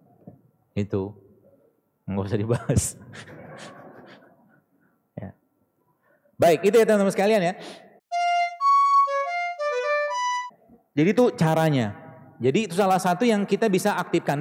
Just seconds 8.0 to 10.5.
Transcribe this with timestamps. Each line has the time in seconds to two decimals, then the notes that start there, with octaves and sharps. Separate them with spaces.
8.12 F5
8.60 C#6
9.07 C#5
9.25 F5
9.58 D5
9.71 B4
9.83 D5
10.09 B5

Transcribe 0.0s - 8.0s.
Itu. Nggak usah dibahas. ya. Baik, itu ya teman-teman sekalian ya.